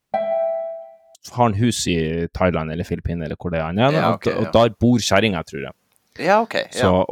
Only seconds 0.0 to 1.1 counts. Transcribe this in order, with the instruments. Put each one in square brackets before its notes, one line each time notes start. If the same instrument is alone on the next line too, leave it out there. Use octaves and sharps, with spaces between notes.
[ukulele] E5 G5